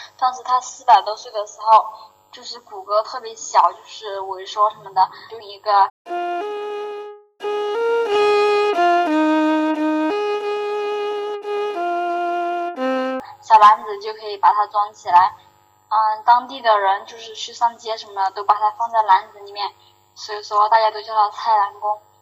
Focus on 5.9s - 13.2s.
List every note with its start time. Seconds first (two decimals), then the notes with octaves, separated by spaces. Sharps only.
6.08 F4
6.41 G#4
7.42 G#4
7.75 A#4
8.09 G#4
8.76 F4
9.10 D#4
9.77 D#4
10.10 G#4
10.44 G#4
11.44 G#4
11.78 F4
12.78 C4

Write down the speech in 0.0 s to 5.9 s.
当时他四百多岁的时候，就是骨骼特别小，就是萎缩什么的，用一个